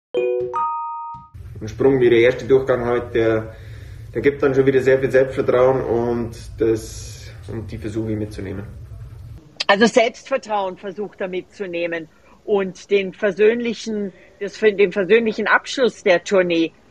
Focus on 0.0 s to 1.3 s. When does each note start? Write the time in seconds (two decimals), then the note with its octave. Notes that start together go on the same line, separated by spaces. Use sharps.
0.14 F#4 B4
0.54 A#5 D#6